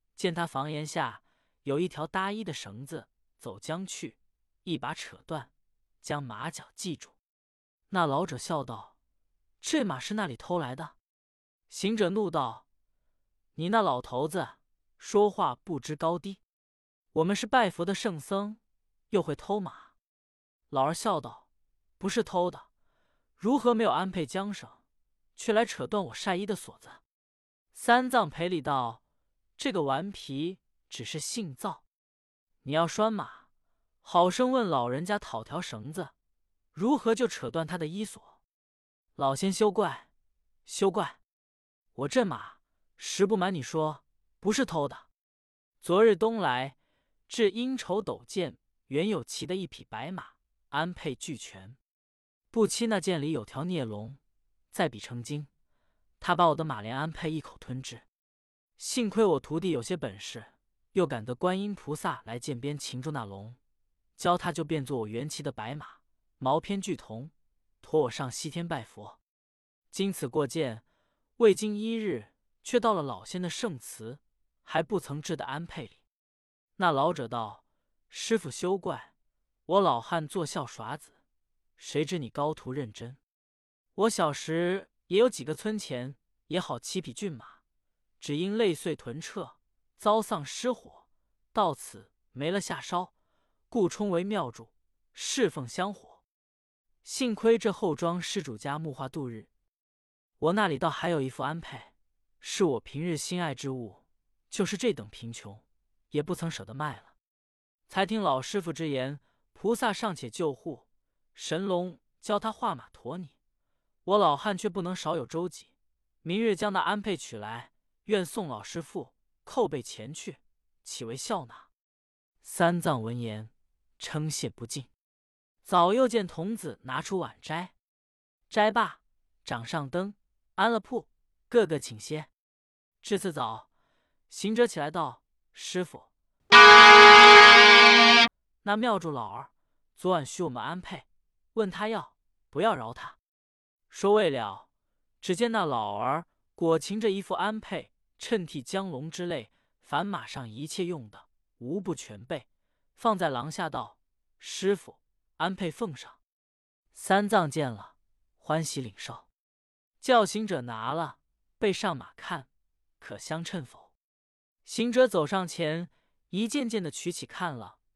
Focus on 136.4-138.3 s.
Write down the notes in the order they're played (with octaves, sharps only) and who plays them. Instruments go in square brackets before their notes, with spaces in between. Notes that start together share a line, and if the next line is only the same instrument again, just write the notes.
[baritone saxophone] G#3 [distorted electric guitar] A#3 [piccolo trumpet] G#4 [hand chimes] B5 D6 F#6